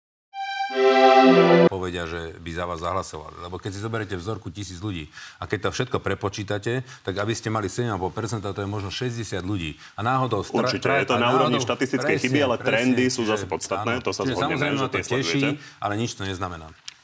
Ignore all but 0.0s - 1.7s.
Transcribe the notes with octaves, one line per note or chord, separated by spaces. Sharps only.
G5
C4 G4 E5
F3 B4 D5